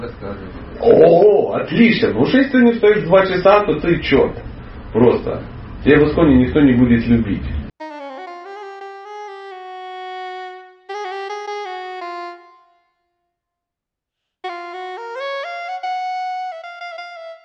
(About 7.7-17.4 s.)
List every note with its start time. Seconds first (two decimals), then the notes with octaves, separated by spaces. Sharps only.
7.80 D#4
7.90 D4
8.00 C#4
8.10 C4
8.18 F#4
8.27 F4
8.45 G4
8.56 G#4
8.62 G4
8.81 G4
9.05 G#4
9.28 G4
9.51 F#4
10.89 G4
10.94 G#4
11.04 F#4
11.12 G4
11.29 G#4
11.47 G#4
11.65 F#4
12.01 F4
14.44 F#4
14.49 F4
14.73 F#4
14.97 A#4
15.16 C5
15.20 C#5
15.44 F5
15.68 F#5
15.83 F#5
16.52 E5
16.63 F5
16.81 F5
16.92 E5
16.98 F5
17.17 E5